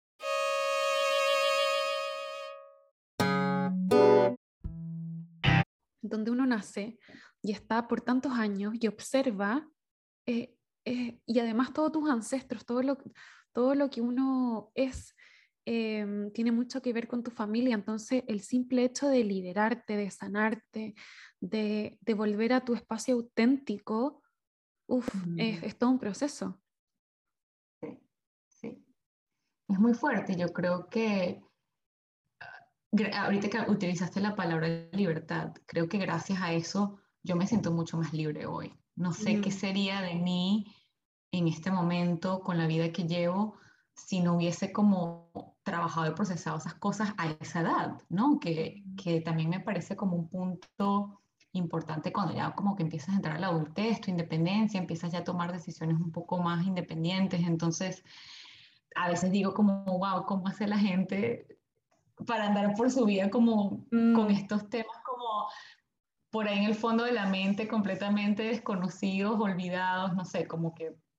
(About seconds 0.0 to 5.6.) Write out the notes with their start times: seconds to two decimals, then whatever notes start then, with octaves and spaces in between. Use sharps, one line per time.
0.22 C#5 D#5
3.20 C#3 F#3 G#4
3.91 B2 G3 B3 D4 G#4
4.64 E3
5.45 G2 C3 E3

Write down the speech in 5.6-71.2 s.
donde uno nace y está por tantos años y observa eh, y además todos tus ancestros, todo lo, todo lo que uno es em, tiene mucho que ver con tu familia. Entonces, el simple hecho de liderarte, de sanarte, de, de volver a tu espacio auténtico, uf, es, todo un proceso. Sí, sí. Es muy fuerte. Yo creo que ahorita que utilizaste la palabra libertad, creo que gracias a eso yo me siento mucho más libre hoy. No sé qué mm. sería de mí en este momento con la vida que llevo si no hubiese como trabajado y procesado esas cosas a esa edad, ¿no? Que, que también me parece como un punto importante cuando ya como que empiezas a entrar a la adultez, tu independencia, empiezas ya a tomar decisiones un poco más independientes, entonces a veces digo como, wow, ¿cómo hace la gente para andar por su vida como con mm. estos temas como por ahí en el fondo de la mente completamente desconocidos, olvidados, no sé, como que